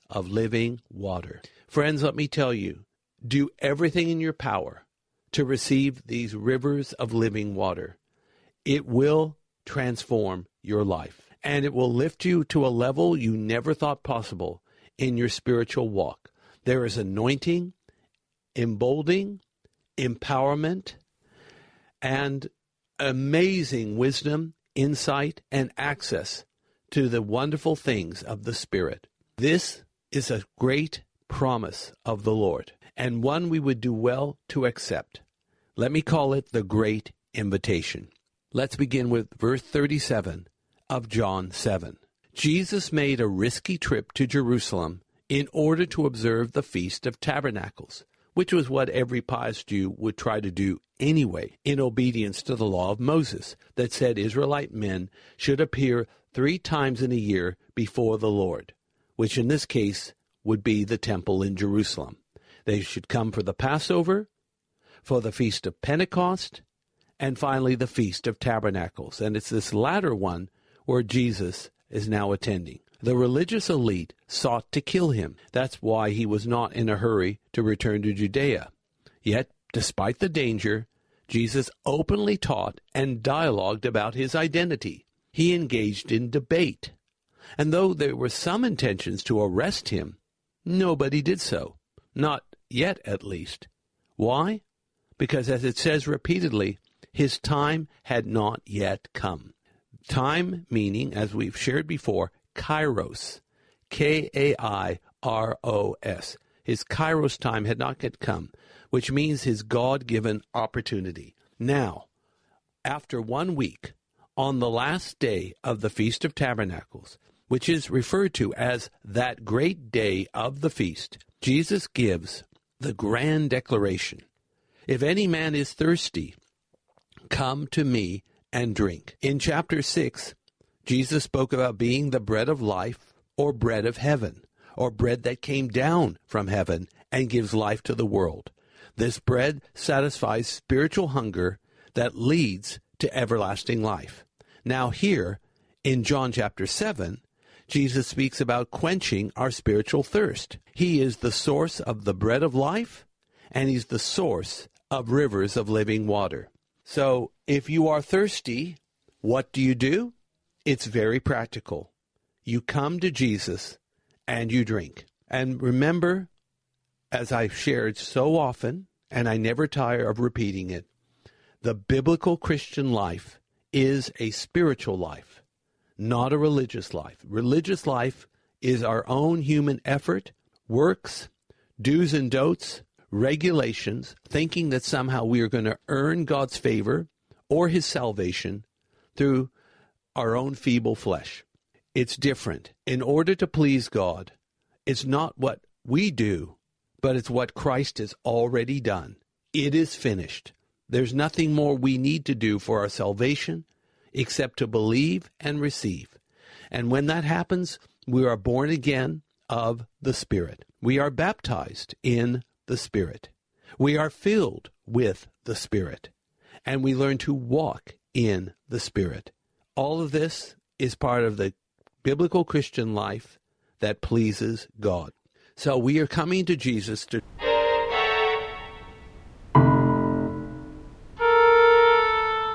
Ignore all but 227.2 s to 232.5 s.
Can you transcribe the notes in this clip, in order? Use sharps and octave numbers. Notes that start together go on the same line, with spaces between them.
D4 G#4 A#4 C5 A#5
A4 C#5 E5 F#5 G5 A#5
F1 B5
A4 A#4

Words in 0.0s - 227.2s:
of Living Water. Friends, let me tell you, do everything in your power to receive these rivers of living water. It will transform your life and it will lift you to a level you never thought possible in your spiritual walk. There is anointing, emboldening, empowerment, and amazing wisdom, insight, and access to the wonderful things of the Spirit. This is a great promise of the Lord, and one we would do well to accept. Let me call it the Great Invitation. Let's begin with verse 37 of John 7. Jesus made a risky trip to Jerusalem in order to observe the Feast of Tabernacles, which was what every pious Jew would try to do anyway, in obedience to the law of Moses that said Israelite men should appear three times in a year before the Lord, which in this case would be the temple in Jerusalem. They should come for the Passover, for the Feast of Pentecost, and finally the Feast of Tabernacles. And it's this latter one where Jesus is now attending. The religious elite sought to kill him. That's why he was not in a hurry to return to Judea. Yet, despite the danger, Jesus openly taught and dialogued about his identity. He engaged in debate. And though there were some intentions to arrest him, nobody did so. Not yet, at least. Why? Because as it says repeatedly, his time had not yet come. Time meaning, as we've shared before, kairos. K A I R O S. His kairos time had not yet come, which means his God given opportunity. Now, after one week, on the last day of the Feast of Tabernacles, which is referred to as that great day of the feast, Jesus gives the grand declaration If any man is thirsty, come to me and drink. In chapter 6, Jesus spoke about being the bread of life or bread of heaven or bread that came down from heaven and gives life to the world. This bread satisfies spiritual hunger that leads to everlasting life. Now here in John chapter 7, Jesus speaks about quenching our spiritual thirst. He is the source of the bread of life and he's the source of rivers of living water. So if you are thirsty, what do you do? It's very practical. You come to Jesus and you drink. And remember, as I've shared so often, and I never tire of repeating it, the biblical Christian life is a spiritual life, not a religious life. Religious life is our own human effort, works, do's and don'ts, regulations, thinking that somehow we are going to earn God's favor or his salvation through our own feeble flesh. It's different. In order to please God, it's not what we do, but it's what Christ has already done. It is finished. There's nothing more we need to do for our salvation except to believe and receive. And when that happens, we are born again of the Spirit. We are baptized in the Spirit. We are filled with the Spirit. And we learn to walk in the Spirit. All of this is part of the biblical Christian life that pleases God. So we are coming to Jesus to